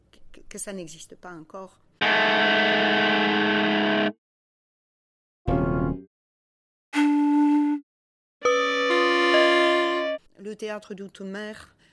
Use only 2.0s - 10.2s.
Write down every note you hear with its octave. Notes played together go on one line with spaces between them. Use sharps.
G#2 A3
D#1 F#2 C3 C#4 F4
D4
C#4 B4 D5 D#6
F4
D#5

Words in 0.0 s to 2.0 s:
que, ça n'existe pas encore.